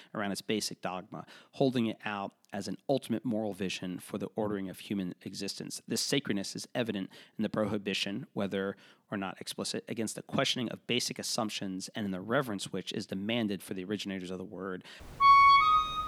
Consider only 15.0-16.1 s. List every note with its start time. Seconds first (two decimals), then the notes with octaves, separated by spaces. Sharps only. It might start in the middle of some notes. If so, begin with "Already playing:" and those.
15.20 C#6
15.60 D#6